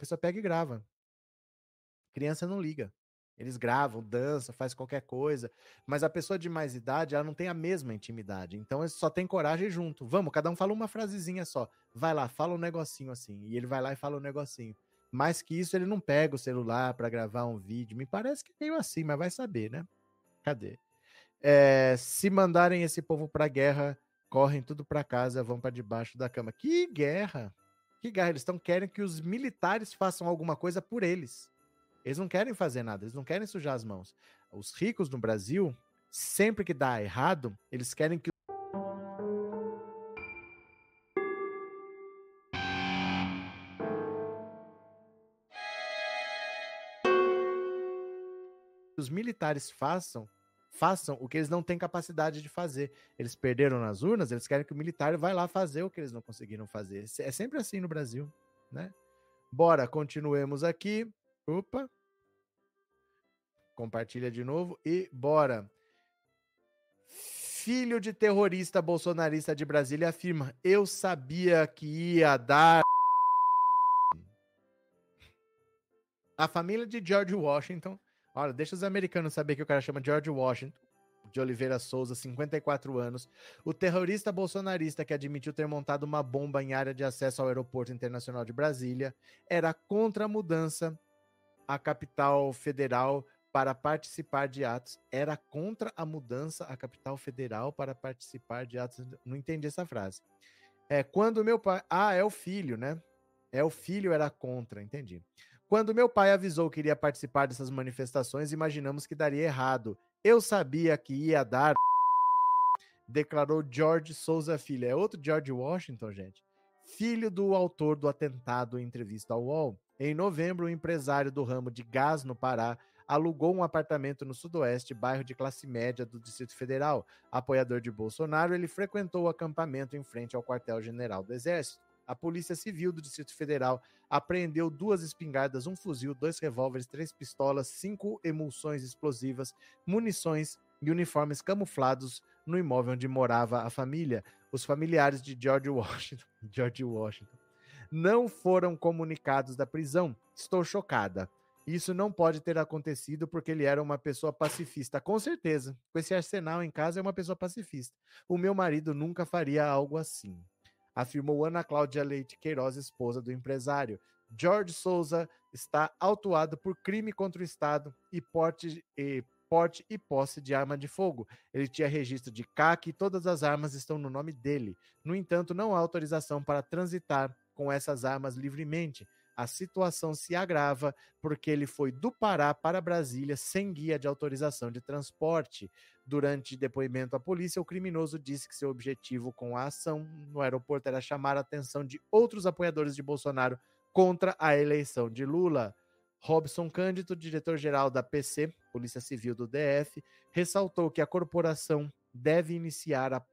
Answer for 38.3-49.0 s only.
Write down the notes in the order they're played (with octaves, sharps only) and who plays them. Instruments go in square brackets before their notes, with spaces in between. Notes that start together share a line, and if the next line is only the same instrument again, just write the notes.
[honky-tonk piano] G4
G3
G#3
A4
D7
[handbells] G4
[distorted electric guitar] F#2 G5
[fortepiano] G#2 D#3 F3 [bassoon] A3
[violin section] D#5 E5 F#5 G#5 A#6 C7
[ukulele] F#4 C5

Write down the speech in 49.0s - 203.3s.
os militares façam façam o que eles não têm capacidade de fazer. Eles perderam nas urnas, eles querem que o militar vá lá fazer o que eles não conseguiram fazer. É sempre assim no Brasil, né? Bora, continuemos aqui. Opa. Compartilha de novo e bora. Filho de terrorista bolsonarista de Brasília afirma: Eu sabia que ia dar. A família de George Washington Olha, deixa os americanos saber que o cara chama George Washington de Oliveira Souza, 54 anos, o terrorista bolsonarista que admitiu ter montado uma bomba em área de acesso ao Aeroporto Internacional de Brasília, era contra a mudança à capital federal para participar de atos. Era contra a mudança à capital federal para participar de atos. Não entendi essa frase. É quando meu pai. Ah, é o filho, né? É o filho era contra, entendi. Quando meu pai avisou que iria participar dessas manifestações, imaginamos que daria errado. Eu sabia que ia dar. Declarou George Souza Filho. É outro George Washington, gente. Filho do autor do atentado em entrevista ao UOL. Em novembro, o empresário do ramo de gás no Pará alugou um apartamento no Sudoeste, bairro de classe média do Distrito Federal. Apoiador de Bolsonaro, ele frequentou o acampamento em frente ao quartel-general do Exército a Polícia Civil do Distrito Federal apreendeu duas espingardas, um fuzil, dois revólveres, três pistolas, cinco emulsões explosivas, munições e uniformes camuflados no imóvel onde morava a família. Os familiares de George Washington, George Washington não foram comunicados da prisão. Estou chocada. Isso não pode ter acontecido porque ele era uma pessoa pacifista. Com certeza. Com esse arsenal em casa, é uma pessoa pacifista. O meu marido nunca faria algo assim afirmou Ana Cláudia Leite Queiroz, esposa do empresário. George Souza está autuado por crime contra o Estado e porte, e porte e posse de arma de fogo. Ele tinha registro de CAC e todas as armas estão no nome dele. No entanto, não há autorização para transitar com essas armas livremente a situação se agrava porque ele foi do Pará para Brasília sem guia de autorização de transporte. Durante depoimento à polícia, o criminoso disse que seu objetivo com a ação no aeroporto era chamar a atenção de outros apoiadores de Bolsonaro contra a eleição de Lula. Robson Cândido, diretor-geral da PC, Polícia Civil do DF, ressaltou que a corporação deve iniciar a,